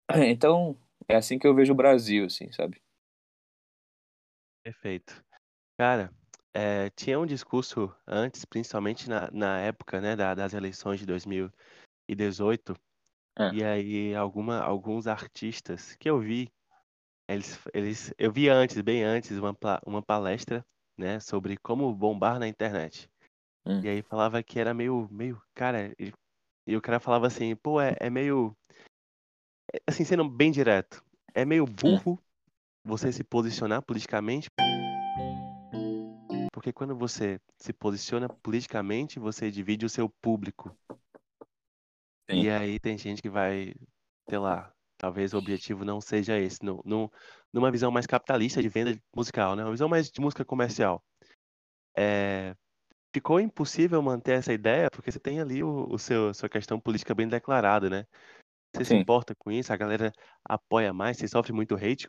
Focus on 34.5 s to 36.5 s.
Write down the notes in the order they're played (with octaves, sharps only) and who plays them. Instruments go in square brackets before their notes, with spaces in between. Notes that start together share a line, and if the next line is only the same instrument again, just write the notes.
[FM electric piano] C3 G3 B3 F4 [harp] G5
[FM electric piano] E2 C3 G3 C4
B2 A3 E4
C3 G3 D4 F4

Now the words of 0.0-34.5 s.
Então, é assim que eu vejo o Brasil, assim, sabe? Perfeito. Cara, é, tinha um discurso antes, principalmente na, na época né, da, das eleições de 2018, é. e aí alguma, alguns artistas que eu vi, eles, eles, eu vi antes, bem antes, uma, uma palestra né, sobre como bombar na internet. Hum. E aí falava que era meio, meio, cara, e, e o cara falava assim, pô, é, é meio, é, assim, sendo bem direto, é meio hum. burro. Você se posicionar politicamente,